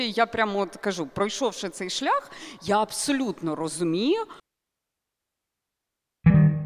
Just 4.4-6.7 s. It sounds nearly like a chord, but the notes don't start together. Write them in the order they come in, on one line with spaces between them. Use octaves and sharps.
E3 G3 D#3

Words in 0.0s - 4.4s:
Я прямо от кажу, пройшовши цей шлях, я абсолютно розумію,